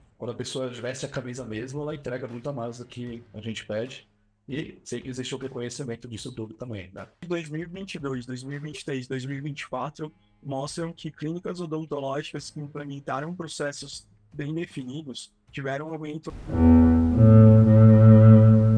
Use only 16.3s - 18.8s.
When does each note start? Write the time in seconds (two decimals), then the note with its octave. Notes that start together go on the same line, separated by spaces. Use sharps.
16.50 E2
17.13 A2
17.66 A2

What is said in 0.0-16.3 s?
Quando a pessoa veste a camisa mesmo, ela entrega muito mais do que a gente pede. E sempre existe o reconhecimento disso tudo também, né? 2022, 2023, 2024 mostram que clínicas odontológicas que implementaram processos bem definidos tiveram um aumento